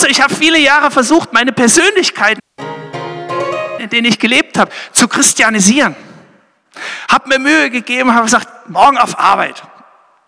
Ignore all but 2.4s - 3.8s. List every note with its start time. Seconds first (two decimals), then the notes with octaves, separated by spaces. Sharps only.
2.58 D#3 G#3 C#4
2.93 D#3 G#3 C#4 F4
3.29 A#2 F3 C#4 F4
3.40 C#5
3.52 D#5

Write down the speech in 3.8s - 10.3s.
in denen ich gelebt habe, zu christianisieren. Hab mir Mühe gegeben, habe gesagt, morgen auf Arbeit.